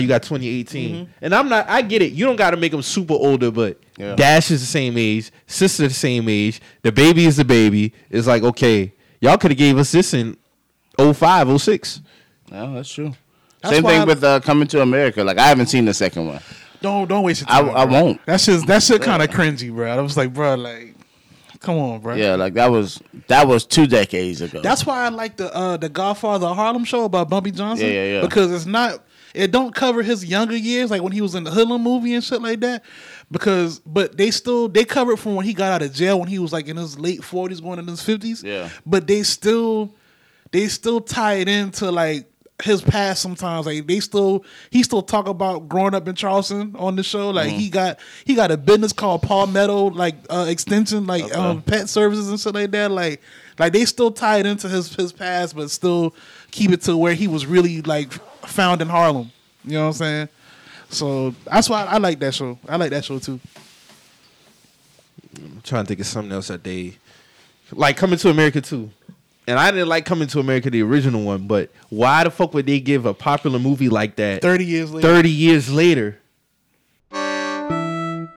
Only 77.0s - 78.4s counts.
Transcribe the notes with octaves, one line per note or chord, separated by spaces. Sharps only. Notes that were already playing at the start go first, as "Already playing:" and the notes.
G3 D4 C#5
E3 E5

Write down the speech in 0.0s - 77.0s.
you got 2018, Mm-hmm. and I'm not. I get it. You don't got to make them super older, but Yeah. Dash is the same age, sister the same age, the baby is the baby. It's like okay, Y'all could have gave us this in 05, 06. No, that's true. That's Same thing I- with uh, Coming to America. Like I haven't seen the second one. Don't don't waste your I, time. I bro. won't. That's just that shit kind of cringy, bro. I was like, bro, like, come on, bro. Yeah, like that was that was two decades ago. That's why I like the uh the Godfather of Harlem show about Bumpy Johnson. Yeah, yeah, yeah. Because it's not it don't cover his younger years, like when he was in the Hoodlum movie and shit like that. Because but they still they covered from when he got out of jail when he was like in his late forties, going into his fifties. Yeah. But they still they still tie it into like his past sometimes. Like they still he still talk about growing up in Charleston on the show. Like Mm-hmm. he got he got a business called Palmetto like uh extension like Okay. um pet services and shit like that. Like like they still tie it into his his past but still keep it to where he was really like found in Harlem. You know what I'm saying? So that's why I like that show. I like that show too. I'm trying to think of something else that they like coming to America too. And I didn't like coming to America the original one, but why the fuck would they give a popular movie like that 30 years later 30 years later?